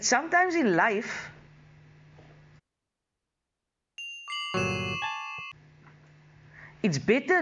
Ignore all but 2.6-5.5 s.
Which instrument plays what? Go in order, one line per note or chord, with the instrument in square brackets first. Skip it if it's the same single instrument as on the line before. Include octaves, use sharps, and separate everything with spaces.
[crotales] F7
D6 C7 F#7
[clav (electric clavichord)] G1 A#2 F#3 [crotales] C#6 E7
[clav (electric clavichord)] G#5 A5